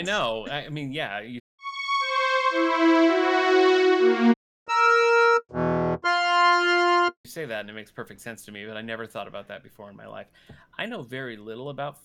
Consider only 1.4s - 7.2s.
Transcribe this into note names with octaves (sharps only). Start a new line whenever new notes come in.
C#6
C5
E4
F#4
A#3
A#4 E6
E2 B2
F4 C6 F6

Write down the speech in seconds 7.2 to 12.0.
say that and it makes perfect sense to me, but I never thought about that before in my life. I know very little about